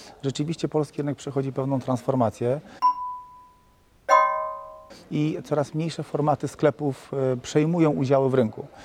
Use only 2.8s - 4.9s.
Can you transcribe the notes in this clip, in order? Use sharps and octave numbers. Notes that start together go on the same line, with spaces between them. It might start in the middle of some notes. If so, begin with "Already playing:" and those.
B5
C#5 D#5 G5 B5 C6 D#6